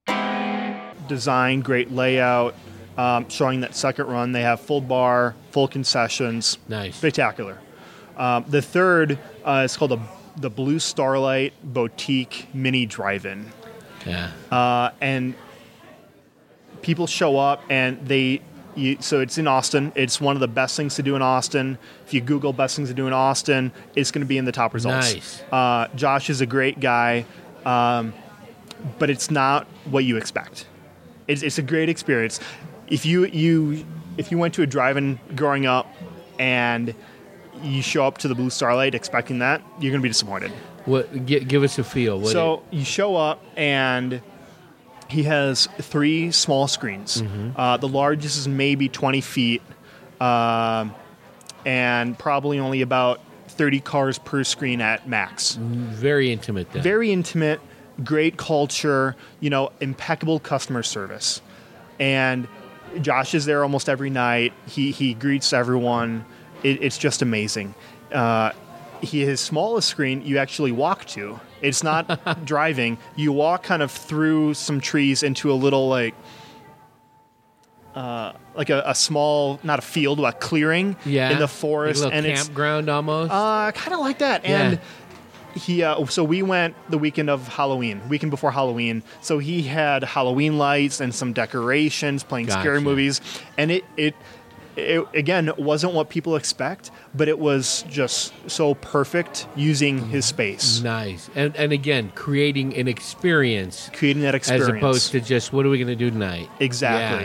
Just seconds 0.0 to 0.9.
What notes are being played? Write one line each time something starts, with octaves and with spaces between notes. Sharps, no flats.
G#3 B3 C4 E4 G4